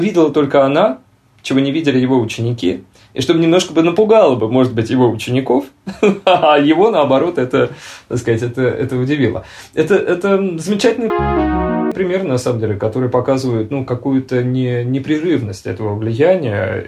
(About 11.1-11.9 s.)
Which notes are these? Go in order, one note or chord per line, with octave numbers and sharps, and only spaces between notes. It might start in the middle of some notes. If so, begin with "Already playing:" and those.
Already playing: F4 G#4
C#2
C#2 D#4 F#4
F3
A#3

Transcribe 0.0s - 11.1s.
видела только она, чего не видели его ученики, и чтобы немножко бы напугало бы, может быть, его учеников, а его, наоборот, это, так сказать, это, это удивило. Это, это замечательный